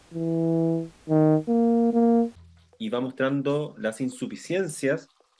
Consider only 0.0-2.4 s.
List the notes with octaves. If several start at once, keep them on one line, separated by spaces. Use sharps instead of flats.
E3
D#3
A#3
A#3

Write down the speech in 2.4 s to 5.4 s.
y va mostrando las insuficiencias